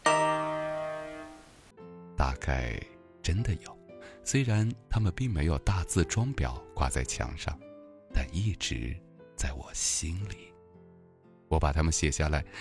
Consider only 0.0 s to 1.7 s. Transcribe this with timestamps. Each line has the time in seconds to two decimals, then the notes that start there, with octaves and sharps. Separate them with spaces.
0.06 D#3 G4 A#4 D#5 E5 D6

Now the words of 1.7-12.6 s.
大概真的有。虽然他们并没有大字装裱挂在墙上，但一直在我心里。我把它们写下来，